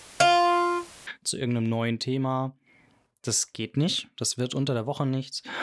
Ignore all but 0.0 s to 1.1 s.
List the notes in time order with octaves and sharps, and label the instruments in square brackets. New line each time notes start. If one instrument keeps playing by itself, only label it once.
[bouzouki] F4